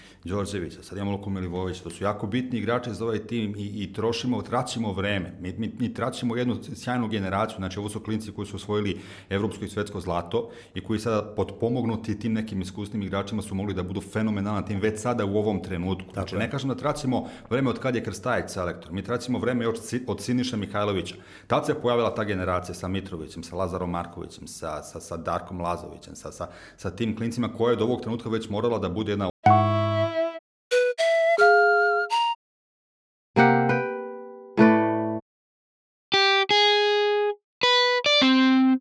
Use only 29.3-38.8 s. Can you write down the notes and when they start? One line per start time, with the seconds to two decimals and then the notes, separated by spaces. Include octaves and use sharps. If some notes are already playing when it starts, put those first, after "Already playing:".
29.46 G#2 E4 F#5 C#6
30.71 B4
30.98 E5
31.38 G#4 F5 F6
32.10 A#5
33.36 C3 A#3 G4 F#5
33.69 B4 G5
34.57 A2 A3 B4 D5
36.14 G4
36.51 G#4
37.63 B4
38.06 D5
38.22 C4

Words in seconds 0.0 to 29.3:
Đorđevića, sad imamo Luku Milivovića, to su jako bitni igrači za ovaj tim i, i trošimo, traćimo vreme. Mi, mi, mi traćimo jednu sjajnu generaciju, znači ovo su klinci koji su osvojili evropsko i svetsko zlato i koji sada potpomognuti tim nekim iskusnim igračima su mogli da budu fenomenalni tim već sada u ovom trenutku. Znači, ne kažem da traćimo vreme od kad je Krstajec selektor, mi traćimo vreme od, od Siniša Mihajlovića. Tad se pojavila ta generacija sa Mitrovićem, sa Lazarom Markovićem, sa, sa, sa Darkom Lazovićem, sa, sa, sa tim klincima koja je do ovog trenutka već morala da bude jedna